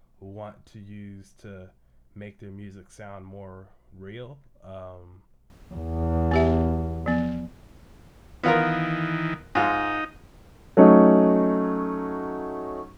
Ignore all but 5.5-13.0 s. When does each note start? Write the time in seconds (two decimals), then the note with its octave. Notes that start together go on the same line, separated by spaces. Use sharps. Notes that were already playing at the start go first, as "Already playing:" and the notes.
5.74 E2
6.31 B3 G4 E5
7.06 F3 B3
8.44 D#3 E3 B3 F4 A#4
9.55 G#2 D#4 F4
10.77 F#3 A3 C#4 D#4